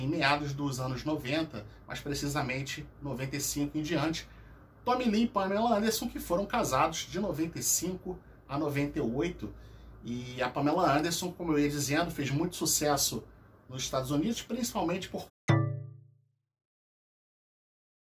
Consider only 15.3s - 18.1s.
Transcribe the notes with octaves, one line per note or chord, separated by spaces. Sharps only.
A2 C#3 D5 D6 A6 B6